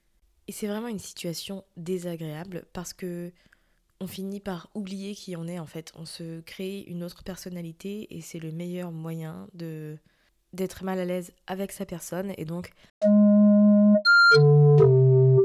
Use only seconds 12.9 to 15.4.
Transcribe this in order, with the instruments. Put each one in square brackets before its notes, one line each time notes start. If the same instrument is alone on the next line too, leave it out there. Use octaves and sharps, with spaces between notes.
[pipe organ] G#3
F6
D3
C3